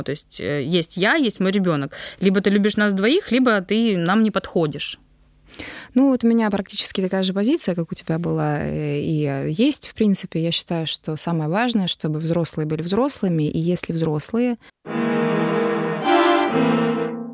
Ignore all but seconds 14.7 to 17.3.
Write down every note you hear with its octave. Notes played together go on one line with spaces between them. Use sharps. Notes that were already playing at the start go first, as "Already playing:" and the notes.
D#3 E3 G#3 A#3
D4 E4 F4 G4 G5
A2 E3 A#3 C4